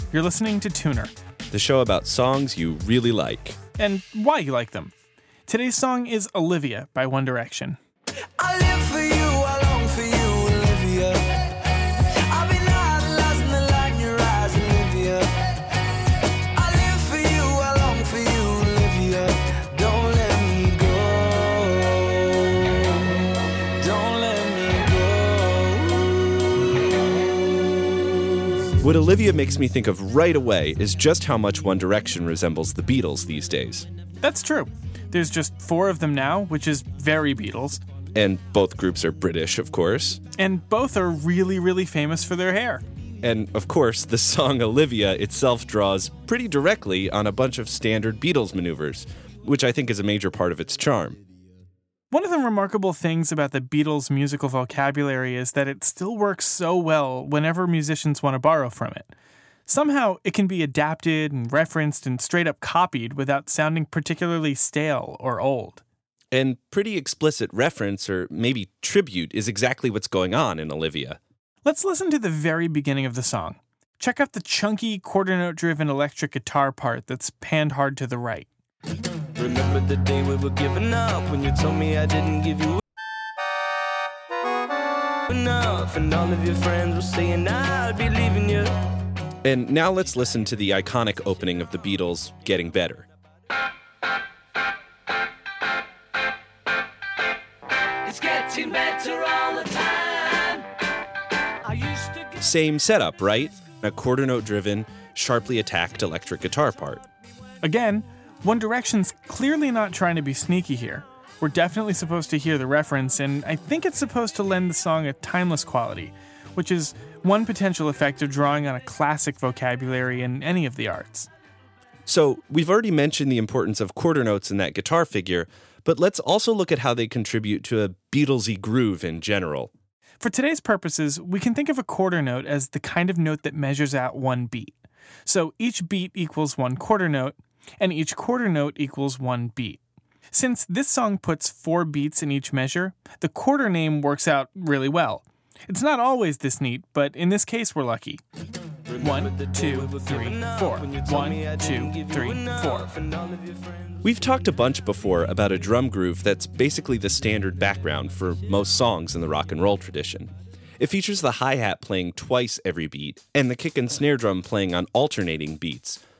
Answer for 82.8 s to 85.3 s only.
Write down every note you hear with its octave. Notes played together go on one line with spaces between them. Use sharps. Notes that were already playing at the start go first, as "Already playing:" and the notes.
A5 G6
D5 F#5 G5 A#5 D#6
F4 B4 A#5
B3 F#4 G#4 C#6 D#6
C#4 D4 D5 F#5 A5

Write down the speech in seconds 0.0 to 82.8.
You're listening to Tuner the show about songs you really like. and why you like them. Today's song is Olivia by One Direction. What Olivia makes me think of right away is just how much One Direction resembles the Beatles these days. That's true. There's just four of them now, which is very Beatles, And both groups are British, of course. and both are really, really famous for their hair. And of course, the song Olivia itself draws pretty directly on a bunch of standard Beatles maneuvers, which I think is a major part of its charm. One of the remarkable things about the Beatles' musical vocabulary is that it still works so well whenever musicians want to borrow from it. Somehow, it can be adapted and referenced and straight up copied without sounding particularly stale or old. And pretty explicit reference, or maybe tribute, is exactly what's going on in Olivia. Let's listen to the very beginning of the song. Check out the chunky quarter note driven electric guitar part that's panned hard to the right. Remember the day we were giving up when you told me I didn't give you